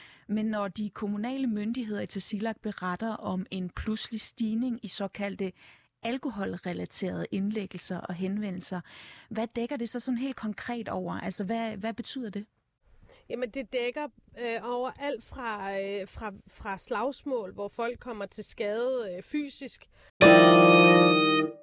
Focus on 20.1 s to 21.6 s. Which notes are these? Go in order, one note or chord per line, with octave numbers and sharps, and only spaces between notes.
D#3 F3 G3 E4 D5 D#5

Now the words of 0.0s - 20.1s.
Men når de kommunale myndigheder i Tassilak beretter om en pludselig stigning i såkaldte alkoholrelaterede indlæggelser og henvendelser, hvad dækker det så sådan helt konkret over? Altså, hvad, hvad betyder det? Jamen, det dækker øh, over alt fra, øh, fra, fra slagsmål, hvor folk kommer til skade øh, fysisk.